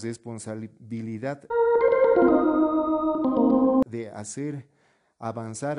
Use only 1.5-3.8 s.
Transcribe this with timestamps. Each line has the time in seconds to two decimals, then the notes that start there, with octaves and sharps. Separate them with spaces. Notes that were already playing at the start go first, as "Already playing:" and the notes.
Already playing: A#4
1.81 C5
1.92 C5
2.04 A#4
2.16 F4
2.22 C4
2.28 D#4
3.24 C4
3.37 A#3
3.50 C4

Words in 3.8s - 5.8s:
de hacer avanzar